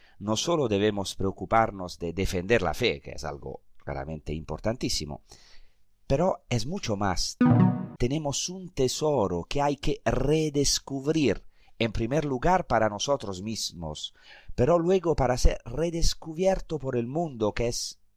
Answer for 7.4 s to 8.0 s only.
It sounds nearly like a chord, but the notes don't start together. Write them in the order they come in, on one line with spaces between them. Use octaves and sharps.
B3 D#3 A#2 D3 F#3